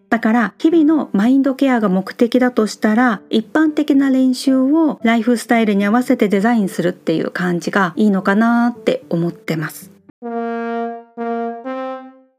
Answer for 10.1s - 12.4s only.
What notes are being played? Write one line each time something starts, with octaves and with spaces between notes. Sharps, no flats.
A#3
A#3
C4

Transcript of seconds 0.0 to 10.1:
だから日々のマインドケアが目的だとしたら一般的な練習をライフスタイルに合わせてデザインするっていう感じがいいのかなって思ってます。